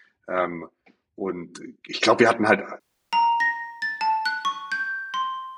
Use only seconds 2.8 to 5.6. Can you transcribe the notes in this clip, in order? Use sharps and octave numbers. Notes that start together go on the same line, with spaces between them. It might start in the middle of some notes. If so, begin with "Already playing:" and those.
A#5
A#6
A6
A5
F#6
C#6
G6
C6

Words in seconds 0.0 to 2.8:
Ähm, und ich glaube, wir hatten halt